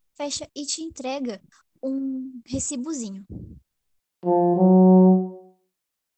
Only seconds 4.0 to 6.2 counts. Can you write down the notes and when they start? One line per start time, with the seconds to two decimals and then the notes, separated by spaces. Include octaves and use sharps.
4.25 F3
4.56 F#3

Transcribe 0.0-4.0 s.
fecha e te entrega um recibozinho.